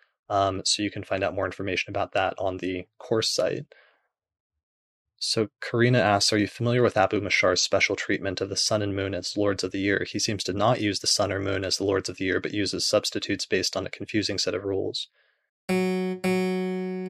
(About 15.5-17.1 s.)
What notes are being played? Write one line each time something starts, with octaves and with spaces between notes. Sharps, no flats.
F#3
F#3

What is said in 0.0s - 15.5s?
Um, so you can find out more information about that on the course site. So Karina asks, are you familiar with Abu Mashar's special treatment of the sun and moon as lords of the year? He seems to not use the sun or moon as the lords of the year, but uses substitutes based on a confusing set of rules.